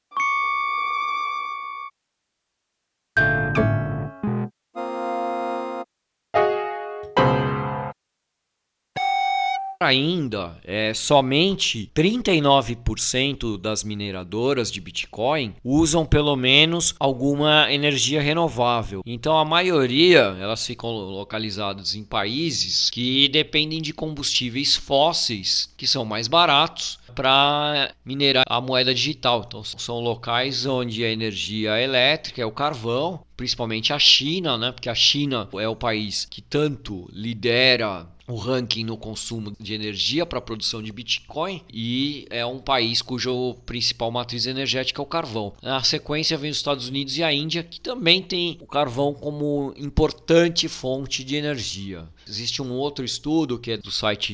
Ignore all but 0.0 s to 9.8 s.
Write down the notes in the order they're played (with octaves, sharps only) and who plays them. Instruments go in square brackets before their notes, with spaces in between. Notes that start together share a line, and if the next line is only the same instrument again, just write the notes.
[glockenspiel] C#6 C#7 [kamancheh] D6
[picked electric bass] G#1 A#2 D3 [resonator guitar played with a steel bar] G#3 A3 F5 [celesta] G6
[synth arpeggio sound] G1 A2 D6 [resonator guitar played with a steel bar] C#4 E5
[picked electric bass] B2 G#3
[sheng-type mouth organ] A#3 C4 F4 F5 D#6
[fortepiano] F#4 G#4 D#5 F5
C#2 F#2 B2 G#3 C5 B5
[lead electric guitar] F#5 [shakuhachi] G5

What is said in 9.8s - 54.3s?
ainda, é somente 39% das mineradoras de Bitcoin usam pelo menos alguma energia renovável. Então a maioria elas ficam localizadas em países que dependem de combustíveis fósseis que são mais baratos para minerar a moeda digital. Então são locais onde a energia elétrica é o carvão, principalmente a China, né? Porque a China é o país que tanto lidera o ranking no consumo de energia para a produção de Bitcoin e é um país cujo principal matriz energética é o carvão. Na sequência vem os Estados Unidos e a Índia, que também tem o carvão como importante fonte de energia. Existe um outro estudo que é do site